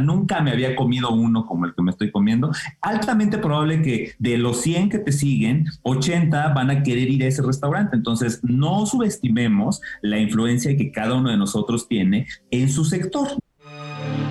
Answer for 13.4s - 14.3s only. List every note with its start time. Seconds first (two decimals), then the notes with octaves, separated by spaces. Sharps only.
13.58 D3 D#6
13.90 A2 D3 C4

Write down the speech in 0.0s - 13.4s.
Nunca me había comido uno como el que me estoy comiendo. Altamente probable que de los 100 que te siguen, 80 van a querer ir a ese restaurante. Entonces, no subestimemos la influencia que cada uno de nosotros tiene en su sector.